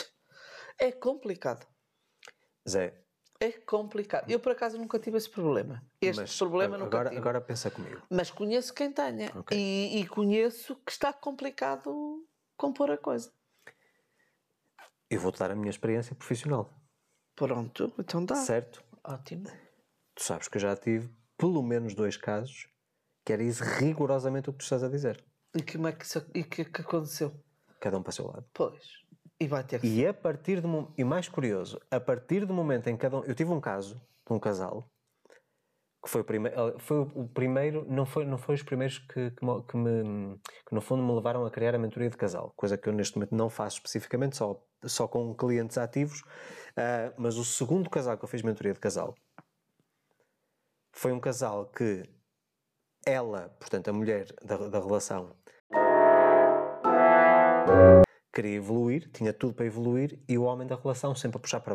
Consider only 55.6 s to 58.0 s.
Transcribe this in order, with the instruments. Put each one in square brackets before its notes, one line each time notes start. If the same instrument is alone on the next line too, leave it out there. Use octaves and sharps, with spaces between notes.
[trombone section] D2 G#2 E4 [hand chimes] D#5 A#5 A#6
[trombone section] E3 F3 B3 [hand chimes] F4 A5 E6 [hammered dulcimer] A4
[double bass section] F#2 [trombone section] E3 G4 [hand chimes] A#4 B4 [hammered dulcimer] C#5